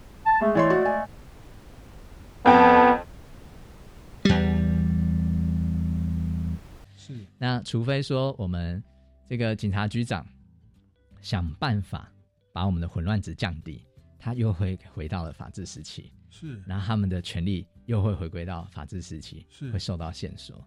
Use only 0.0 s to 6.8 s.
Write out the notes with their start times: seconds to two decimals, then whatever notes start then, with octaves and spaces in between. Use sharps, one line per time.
0.26 A5
0.41 G#3 A3
0.55 E3 G#3 A3 C#5 D5 C6
0.70 F#4
0.85 G#5
2.46 F2 B3 G5 A5
4.25 E2 G3